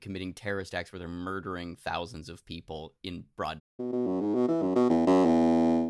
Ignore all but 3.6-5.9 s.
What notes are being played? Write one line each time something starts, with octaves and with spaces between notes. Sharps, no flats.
B2
B2
F#2
G#2
B2
E3
F#2
B2
E2
F#2
E2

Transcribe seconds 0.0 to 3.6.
committing terrorist acts where they're murdering thousands of people in broad